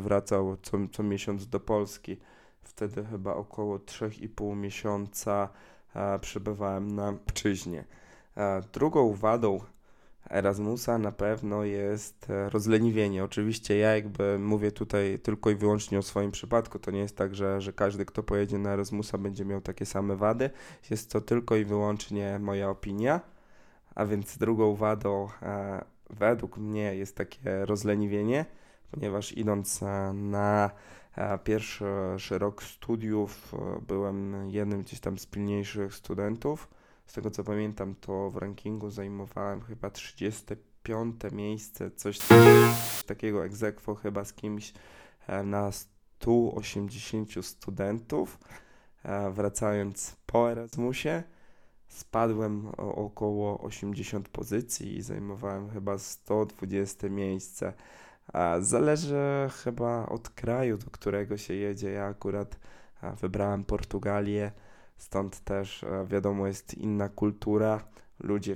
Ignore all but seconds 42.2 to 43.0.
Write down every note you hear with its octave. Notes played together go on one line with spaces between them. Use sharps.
A#2 A#4
G#4